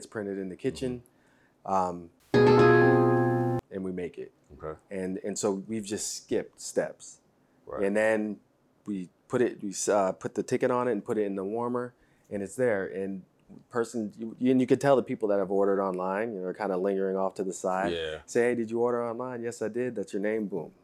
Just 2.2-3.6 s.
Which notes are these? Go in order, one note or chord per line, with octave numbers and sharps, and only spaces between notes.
B2 G#4
A4
F4 G#4
C4